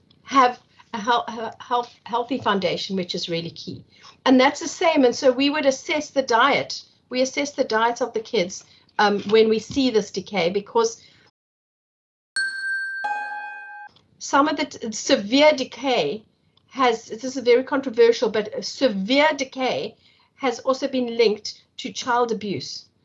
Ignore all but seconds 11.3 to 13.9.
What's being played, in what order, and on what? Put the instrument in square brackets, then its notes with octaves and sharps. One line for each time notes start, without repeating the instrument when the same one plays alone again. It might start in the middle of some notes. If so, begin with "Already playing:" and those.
[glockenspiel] G6
[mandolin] G#5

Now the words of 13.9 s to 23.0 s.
some of the t- severe decay has this is very controversial but severe decay has also been linked to child abuse